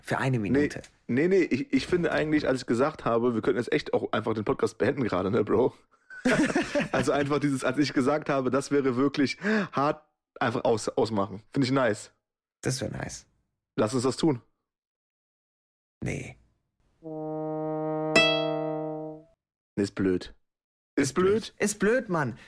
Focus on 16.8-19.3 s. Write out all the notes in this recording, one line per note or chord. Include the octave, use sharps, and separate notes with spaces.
D#3
E5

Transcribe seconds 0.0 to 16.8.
Für eine Minute. Nee, nee, ich, ich finde eigentlich, als ich gesagt habe, wir könnten jetzt echt auch einfach den Podcast beenden gerade, ne, Bro? also einfach dieses, als ich gesagt habe, das wäre wirklich hart, einfach aus, ausmachen. Finde ich nice. Das wäre nice. Lass uns das tun. Nee.